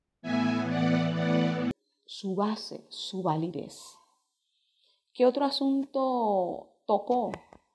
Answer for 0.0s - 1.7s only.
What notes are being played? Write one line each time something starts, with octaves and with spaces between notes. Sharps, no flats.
A2 E3 B3 E5 G#5
D5 F#5
D5 F#5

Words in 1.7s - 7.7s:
su base, su validez. ¿Qué otro asunto tocó?